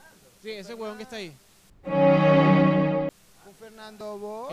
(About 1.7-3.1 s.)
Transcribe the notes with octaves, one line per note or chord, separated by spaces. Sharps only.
D#3 F#3 C#4